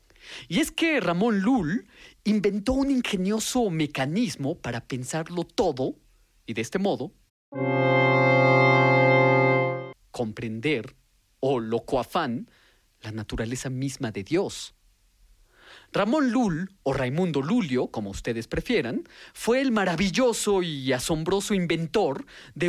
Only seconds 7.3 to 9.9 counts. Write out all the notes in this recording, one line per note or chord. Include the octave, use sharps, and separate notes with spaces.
C3 F3 C#4 C5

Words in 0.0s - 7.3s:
Y es que Ramón Lull inventó un ingenioso mecanismo para pensarlo todo y de este modo